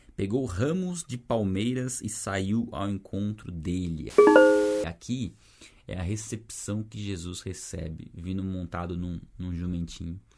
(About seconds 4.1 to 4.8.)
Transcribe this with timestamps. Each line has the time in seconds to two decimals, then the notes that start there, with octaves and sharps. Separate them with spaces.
4.18 G#4
4.27 D#4
4.36 C5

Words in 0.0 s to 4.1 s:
pegou ramos de palmeiras e saiu ao encontro dele.